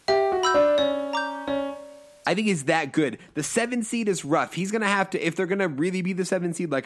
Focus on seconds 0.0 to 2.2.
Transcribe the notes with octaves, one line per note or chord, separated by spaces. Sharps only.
G4 E5
F#4
B5 E6 G6
D4
C#4 D5
A#5 D6 G6
C#4 D5